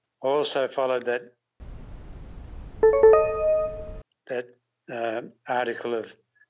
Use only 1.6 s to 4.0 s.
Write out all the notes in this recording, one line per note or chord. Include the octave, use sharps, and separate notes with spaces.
A4
C#5
A4
D#5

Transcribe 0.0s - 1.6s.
I also followed that